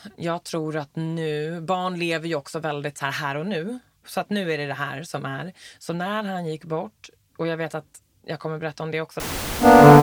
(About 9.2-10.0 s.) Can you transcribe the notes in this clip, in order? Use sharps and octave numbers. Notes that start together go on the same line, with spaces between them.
A#3 B3 D4
D3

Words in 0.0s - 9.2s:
jag tror att nu, barn lever ju också väldigt här, här och nu. Så att nu är det det här som är. Så när han gick bort, och jag vet att jag kommer berätta om det också